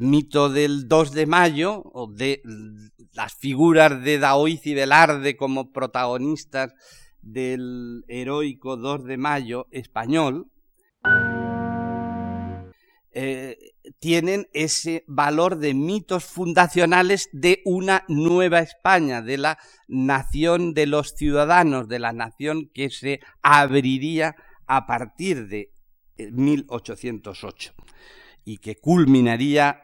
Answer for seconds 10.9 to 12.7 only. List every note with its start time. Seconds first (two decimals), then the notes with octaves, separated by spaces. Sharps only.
11.05 G#1 F#2 A#2 A#3 F#6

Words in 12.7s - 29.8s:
eh, tienen ese valor de mitos fundacionales de una nueva España, de la nación de los ciudadanos, de la nación que se abriría a partir de 1808 y que culminaría